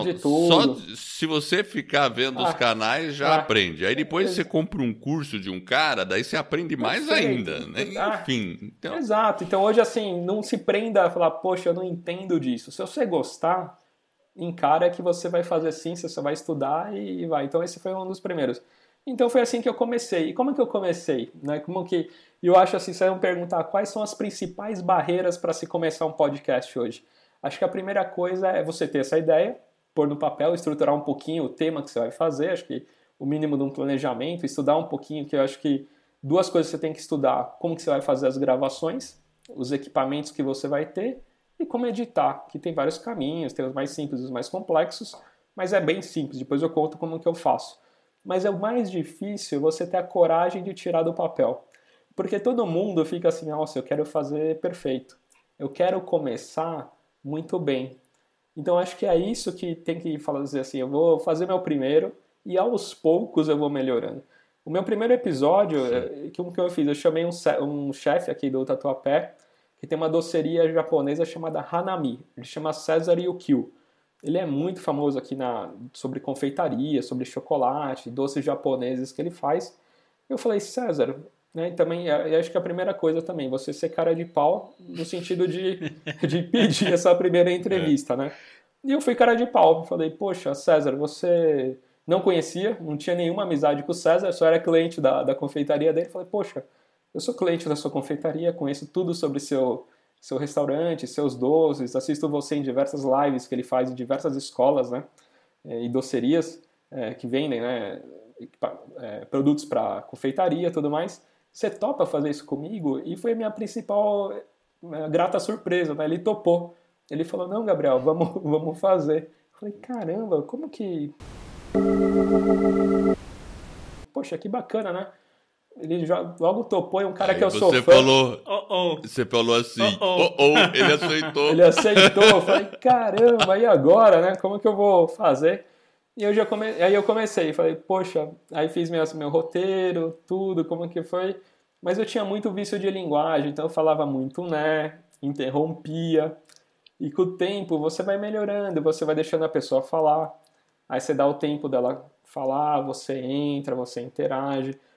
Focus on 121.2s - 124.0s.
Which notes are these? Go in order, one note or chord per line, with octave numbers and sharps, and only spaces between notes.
G3 C#4 G4 A4 E5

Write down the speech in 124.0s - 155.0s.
Poxa, que bacana, né? Ele já logo topou, é um cara aí que eu você sou fã. falou, Oh, oh. você falou assim, Oh, oh, oh. oh, ele aceitou. Ele aceitou, eu falei, caramba, e agora, né? Como que eu vou fazer? E eu já come... aí eu comecei, falei, poxa, aí fiz meu, meu roteiro, tudo, como que foi. Mas eu tinha muito vício de linguagem, então eu falava muito né, interrompia. E com o tempo você vai melhorando, você vai deixando a pessoa falar. Aí você dá o tempo dela falar, você entra, você interage.